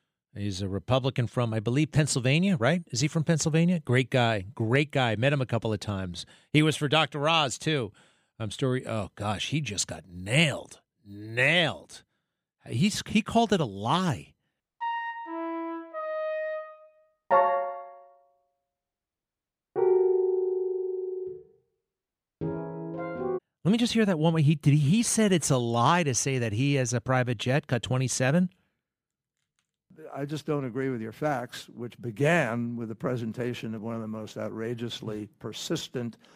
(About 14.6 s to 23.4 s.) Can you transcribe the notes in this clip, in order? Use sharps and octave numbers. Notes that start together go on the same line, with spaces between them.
A#5
E4
D#5
C#5 F5 A5 A#5
F#4 G4 A4 A#4
E3 C#4 E4 G#4 A#4
C5 F5
B3 F#4 G4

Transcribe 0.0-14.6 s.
He's a Republican from, I believe, Pennsylvania, right? Is he from Pennsylvania? Great guy. Great guy. Met him a couple of times. He was for Dr. Oz, too. I'm story. Oh, gosh. He just got nailed. Nailed. He's, he called it a lie.